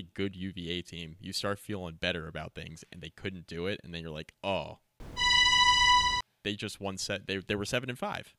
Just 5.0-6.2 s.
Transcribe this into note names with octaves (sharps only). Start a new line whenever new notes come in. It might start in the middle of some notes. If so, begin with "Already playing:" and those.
B5